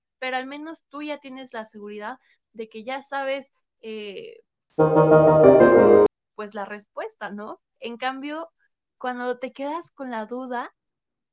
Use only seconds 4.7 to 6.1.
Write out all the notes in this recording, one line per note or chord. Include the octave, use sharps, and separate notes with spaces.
D#3 C5
D#3 D5
D#3 D#5
D#3 D#5
C3 D5
A#2 C5
G#2 A#4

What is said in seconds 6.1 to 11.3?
pues, la respuesta, ¿no? En cambio, cuando te quedas con la duda,